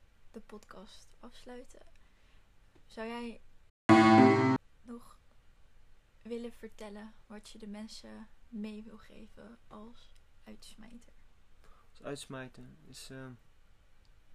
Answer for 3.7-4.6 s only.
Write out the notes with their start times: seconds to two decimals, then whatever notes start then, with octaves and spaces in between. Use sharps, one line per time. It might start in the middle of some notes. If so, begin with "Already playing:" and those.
3.89 A2
4.18 C3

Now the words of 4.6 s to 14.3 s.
nog willen vertellen wat je de mensen mee wil geven als uitsmijter? Het uitsmijten is. eh,